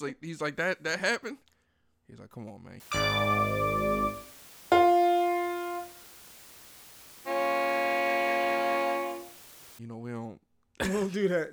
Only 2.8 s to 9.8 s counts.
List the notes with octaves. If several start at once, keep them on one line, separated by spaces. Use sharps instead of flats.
G#1 D5 D6
F4
A#3 C#4 F4